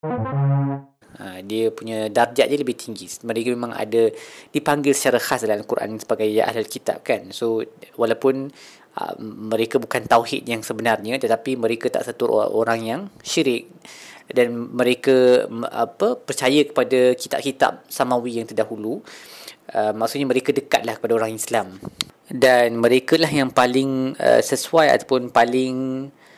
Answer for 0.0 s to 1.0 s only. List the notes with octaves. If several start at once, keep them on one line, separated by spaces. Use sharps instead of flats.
D#3
B3
A2
C4
C#3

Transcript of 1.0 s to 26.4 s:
Ha, dia punya darjat dia lebih tinggi. Mereka memang ada dipanggil secara khas dalam Al-Quran sebagai ya ahli kitab kan. So walaupun uh, mereka bukan tauhid yang sebenarnya tetapi mereka tak satu orang yang syirik dan mereka apa percaya kepada kitab-kitab samawi yang terdahulu. Uh, maksudnya mereka dekatlah kepada orang Islam. Dan mereka lah yang paling uh, sesuai ataupun paling